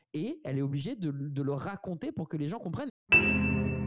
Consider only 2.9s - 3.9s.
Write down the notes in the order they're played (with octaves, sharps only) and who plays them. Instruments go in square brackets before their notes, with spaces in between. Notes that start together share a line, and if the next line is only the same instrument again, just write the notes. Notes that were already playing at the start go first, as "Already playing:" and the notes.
[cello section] E2 G#2 C3 [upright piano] E7